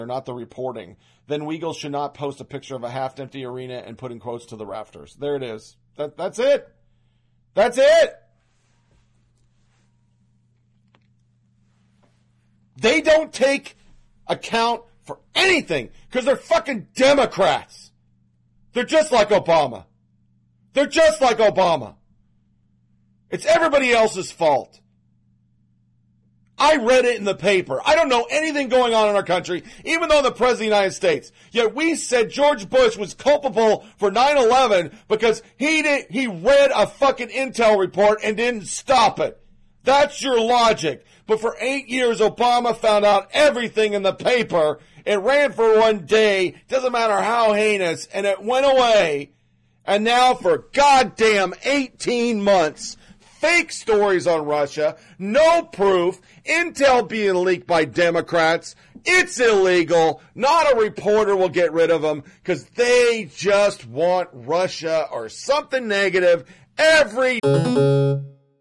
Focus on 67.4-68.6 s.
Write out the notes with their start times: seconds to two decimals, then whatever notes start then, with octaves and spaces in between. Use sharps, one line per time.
67.44 C#3
67.54 E3
67.65 B3
67.76 C#3